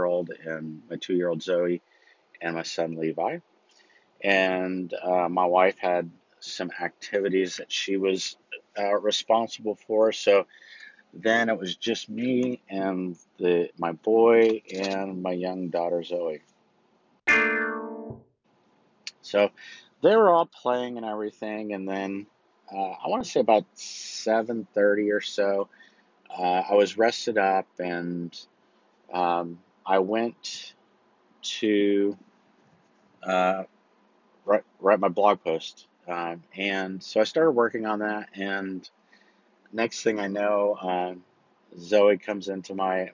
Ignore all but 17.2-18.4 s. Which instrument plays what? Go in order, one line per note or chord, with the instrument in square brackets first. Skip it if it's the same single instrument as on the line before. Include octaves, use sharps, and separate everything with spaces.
[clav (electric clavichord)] A3 A#3 D4 F4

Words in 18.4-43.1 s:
So they were all playing and everything, and then uh, I want to say about seven thirty or so, uh, I was rested up and um, I went to uh, write, write my blog post um, and so I started working on that, and next thing I know, um, Zoe comes into my,